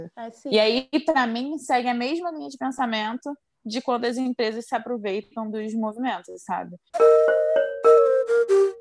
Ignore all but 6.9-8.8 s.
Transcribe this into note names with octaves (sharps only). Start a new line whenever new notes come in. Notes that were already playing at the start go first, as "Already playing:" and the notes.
F5
A#4 D#5
C5
C#5
A#4 D#5
C#5
C5
A#4
G4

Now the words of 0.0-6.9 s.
É, e aí, para mim, segue a mesma linha de pensamento de quando as empresas se aproveitam dos movimentos, sabe?